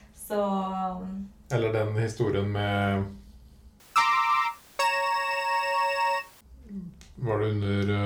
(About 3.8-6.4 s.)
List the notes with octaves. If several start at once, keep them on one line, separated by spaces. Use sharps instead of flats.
A#5 C6 D6 E6
C#5 A#5 E7